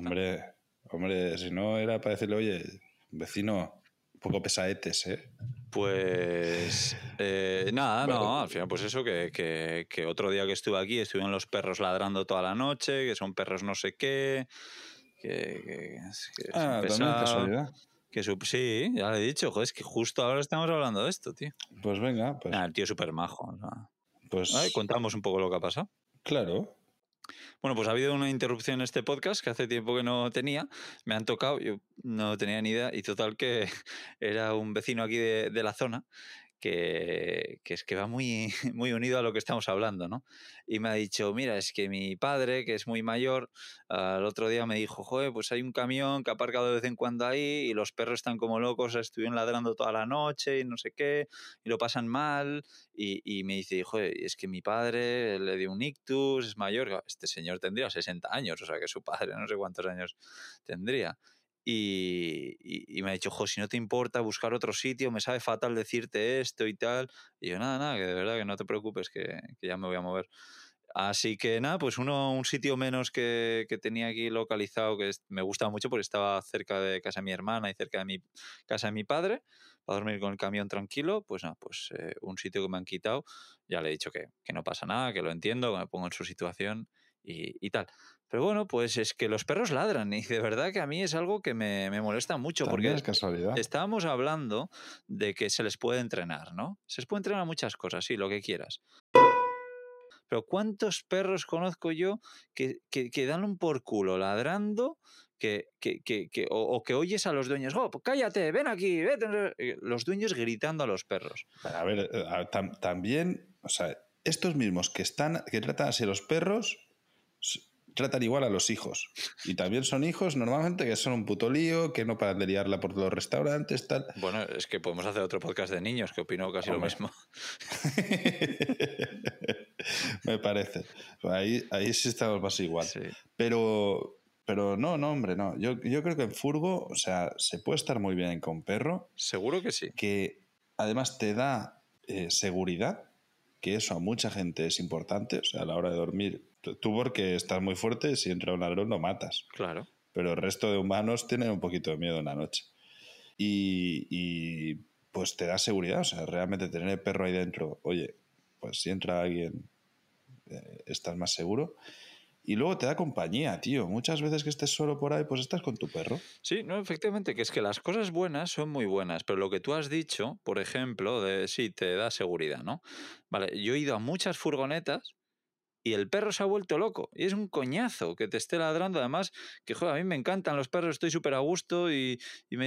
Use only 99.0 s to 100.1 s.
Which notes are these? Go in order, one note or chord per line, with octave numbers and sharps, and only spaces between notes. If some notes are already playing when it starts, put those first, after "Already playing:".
B4